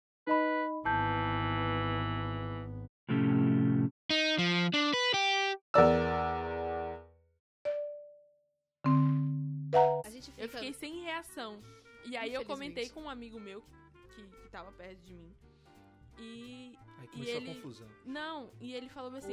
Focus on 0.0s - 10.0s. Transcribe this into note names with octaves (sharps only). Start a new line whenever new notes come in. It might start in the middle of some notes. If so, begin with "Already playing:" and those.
D#4 B4 D#5 B5
G#1 E3 B3 A5 G6
A2 C3 F3 A3 C#4 G4
D#4
F3
D4
B4
G4
E2 A#4 D5 E6
D5
D3 C4
B4 E5 F#5 A#5